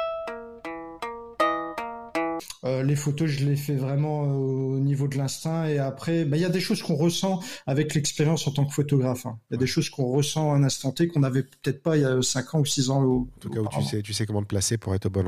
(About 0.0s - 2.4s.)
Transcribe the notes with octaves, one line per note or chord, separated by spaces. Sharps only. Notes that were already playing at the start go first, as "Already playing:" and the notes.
Already playing: E5
A#3
E3
A#3
E3 D#5
A#3
E3